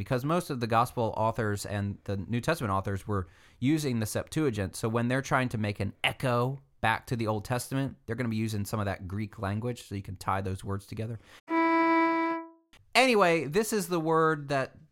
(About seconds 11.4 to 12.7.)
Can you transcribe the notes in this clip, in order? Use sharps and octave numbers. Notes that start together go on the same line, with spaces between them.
E4